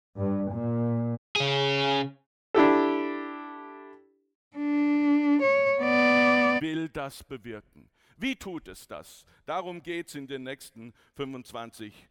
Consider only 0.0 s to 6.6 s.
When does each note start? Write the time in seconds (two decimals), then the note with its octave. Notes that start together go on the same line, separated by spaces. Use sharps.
0.18 G2
0.52 A#2
1.36 C#3 G#4
2.54 D4 E4 G4 A4
4.57 D4
5.42 C#5
5.81 B3 D5